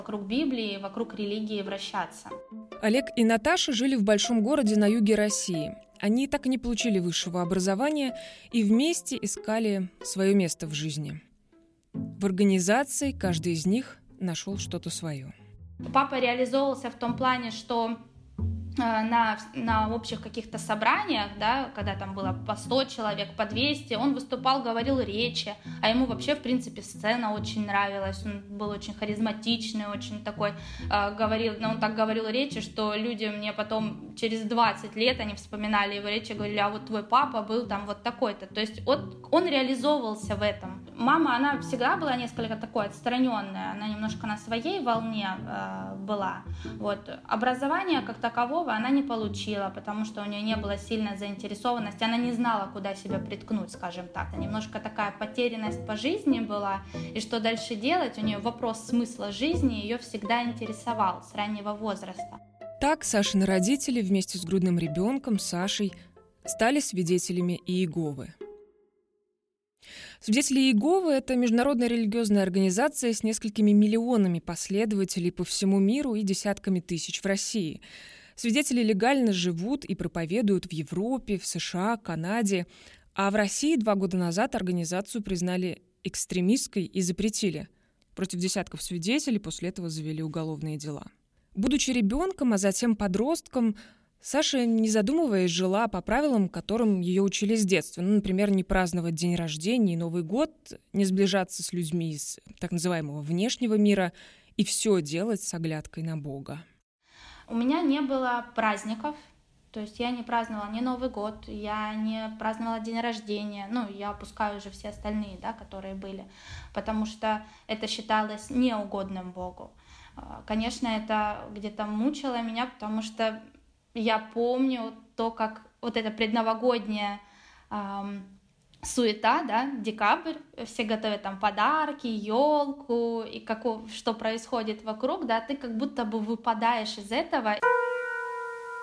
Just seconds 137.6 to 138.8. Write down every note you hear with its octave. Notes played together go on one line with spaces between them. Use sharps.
A#4 B4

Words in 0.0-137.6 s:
вокруг Библии, вокруг религии вращаться. Олег и Наташа жили в большом городе на юге России. Они так и не получили высшего образования и вместе искали свое место в жизни. В организации каждый из них нашел что-то свое. Папа реализовывался в том плане, что на, на общих каких-то собраниях, да, когда там было по 100 человек, по 200, он выступал, говорил речи, а ему вообще, в принципе, сцена очень нравилась, он был очень харизматичный, очень такой, э, говорил, ну, он так говорил речи, что люди мне потом через 20 лет, они вспоминали его речи, говорили, а вот твой папа был там вот такой-то, то есть он, он реализовывался в этом. Мама, она всегда была несколько такой отстраненная, она немножко на своей волне э, была, вот. Образование как такового другого она не получила, потому что у нее не было сильной заинтересованности, она не знала, куда себя приткнуть, скажем так. Немножко такая потерянность по жизни была, и что дальше делать, у нее вопрос смысла жизни ее всегда интересовал с раннего возраста. Так Сашины родители вместе с грудным ребенком Сашей стали свидетелями Иеговы. Свидетели Иеговы– это международная религиозная организация с несколькими миллионами последователей по всему миру и десятками тысяч в России– Свидетели легально живут и проповедуют в Европе, в США, Канаде. А в России два года назад организацию признали экстремистской и запретили. Против десятков свидетелей после этого завели уголовные дела. Будучи ребенком, а затем подростком, Саша, не задумываясь, жила по правилам, которым ее учили с детства. Ну, например, не праздновать день рождения и Новый год, не сближаться с людьми из так называемого внешнего мира и все делать с оглядкой на Бога. У меня не было праздников, то есть я не праздновала ни Новый год, я не праздновала день рождения, ну, я опускаю уже все остальные, да, которые были, потому что это считалось неугодным Богу. А, конечно, это где-то мучило меня, потому что я помню то, как вот это предновогоднее суета, да, декабрь, все готовят там подарки, елку, и каков, что происходит вокруг, да, ты как будто бы выпадаешь из этого